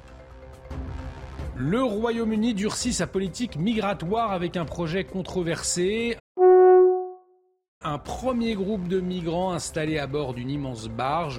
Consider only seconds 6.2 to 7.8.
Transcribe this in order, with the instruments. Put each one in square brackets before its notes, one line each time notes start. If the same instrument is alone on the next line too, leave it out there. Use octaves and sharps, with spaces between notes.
[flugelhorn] F#4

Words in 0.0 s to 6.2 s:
Le Royaume-Uni durcit sa politique migratoire avec un projet controversé.